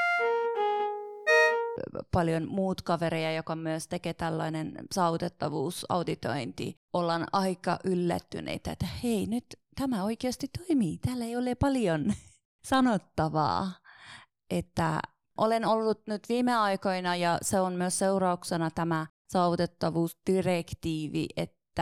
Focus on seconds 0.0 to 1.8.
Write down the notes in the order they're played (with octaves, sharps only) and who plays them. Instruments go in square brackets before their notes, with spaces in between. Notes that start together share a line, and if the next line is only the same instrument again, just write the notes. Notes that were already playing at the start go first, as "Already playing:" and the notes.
Already playing: [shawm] F5
[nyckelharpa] A#4
G#4
[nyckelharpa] A#4 [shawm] D#5